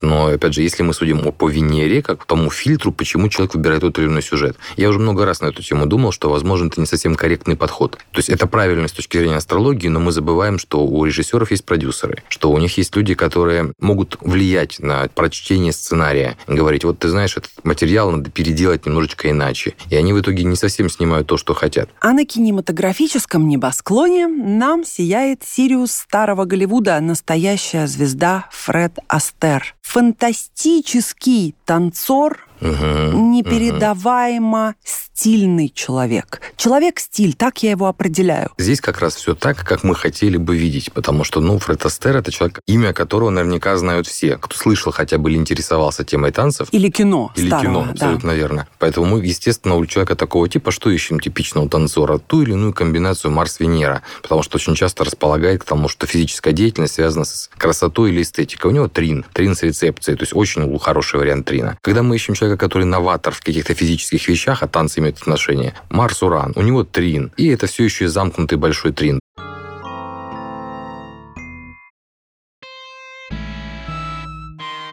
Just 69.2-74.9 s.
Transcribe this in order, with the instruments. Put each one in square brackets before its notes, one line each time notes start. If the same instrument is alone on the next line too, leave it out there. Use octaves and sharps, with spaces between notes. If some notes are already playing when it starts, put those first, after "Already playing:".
[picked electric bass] F#2 [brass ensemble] D3 G#4 [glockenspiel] D6 F6
[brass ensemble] E3 A3 A#5 [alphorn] C4 [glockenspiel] B5 C#6 D#7
[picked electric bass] D2 A2 [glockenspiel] B5 A6
[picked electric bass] F1 E2 B3 [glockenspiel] C7 D#7
[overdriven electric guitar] C5
[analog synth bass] A#1 [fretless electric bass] D#3 G#3 A3 [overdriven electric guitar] C#4 E4
[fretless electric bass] D#3 [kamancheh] E6
[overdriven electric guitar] D#3 [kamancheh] C6